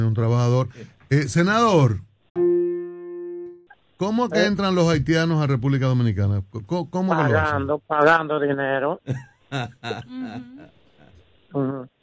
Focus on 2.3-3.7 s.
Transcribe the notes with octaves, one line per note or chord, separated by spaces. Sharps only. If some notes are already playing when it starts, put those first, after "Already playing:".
F3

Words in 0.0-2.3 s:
es un trabajador. Eh, senador,